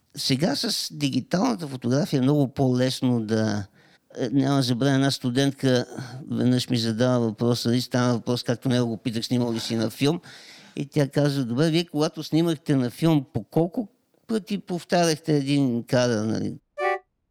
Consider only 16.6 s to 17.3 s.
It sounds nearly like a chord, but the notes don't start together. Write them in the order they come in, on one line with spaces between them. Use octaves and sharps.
D5 F#4 G4